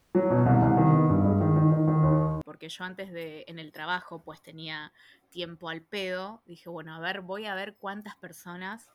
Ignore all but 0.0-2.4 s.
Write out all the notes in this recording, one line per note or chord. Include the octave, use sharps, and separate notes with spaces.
F#3
B2
C2
C2
D#3
B3
G2
G#3
D#3
D#3
D#3
D#3
D#2